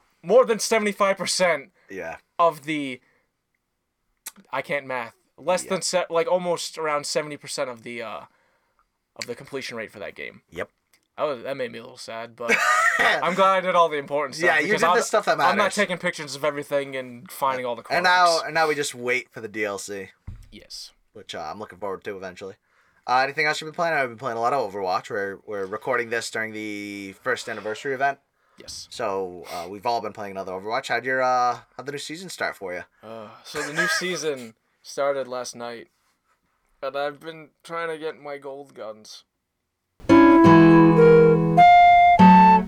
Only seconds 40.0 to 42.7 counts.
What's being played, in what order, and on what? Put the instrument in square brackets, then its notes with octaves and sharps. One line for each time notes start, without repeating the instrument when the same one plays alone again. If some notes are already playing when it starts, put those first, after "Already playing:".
[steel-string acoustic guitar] C#4 D4 [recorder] E4
[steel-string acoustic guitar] E3 G#3 F#4
[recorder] A#4
F5
[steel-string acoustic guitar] F#3 A3 [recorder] A5